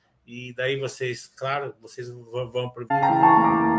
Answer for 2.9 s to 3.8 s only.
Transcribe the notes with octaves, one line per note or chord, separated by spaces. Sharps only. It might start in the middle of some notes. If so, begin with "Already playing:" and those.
Already playing: C#3 F5 A5
G5 A#5
E3
A5 C#6
A#3
A#5 D6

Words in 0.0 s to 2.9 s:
e, e, daí vocês, claro, vocês vão